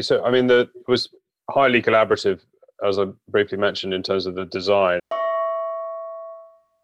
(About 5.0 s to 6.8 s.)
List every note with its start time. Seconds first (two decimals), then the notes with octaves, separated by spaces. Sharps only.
5.11 E5 C#6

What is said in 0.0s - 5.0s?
So, I mean, the it was highly collaborative, as I briefly mentioned, in terms of the design.